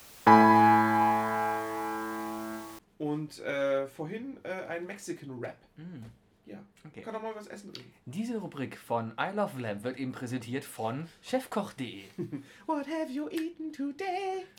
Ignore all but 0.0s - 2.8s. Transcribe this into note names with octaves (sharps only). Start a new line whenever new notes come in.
A2 G#5 B5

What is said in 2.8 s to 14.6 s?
Und äh, vorhin äh, ein Mexican Wrap. Ja. Okay. Kann doch mal was essen drin. Diese Rubrik von I Love Lamb wird eben präsentiert von chefkoch.de. What have you eaten today?